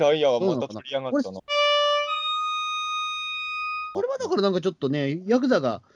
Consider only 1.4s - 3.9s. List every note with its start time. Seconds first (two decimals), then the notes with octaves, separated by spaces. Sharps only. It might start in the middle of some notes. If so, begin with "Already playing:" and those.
1.50 D5
2.09 D#6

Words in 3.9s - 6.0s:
それはだからなんかちょっとね、ヤクザが、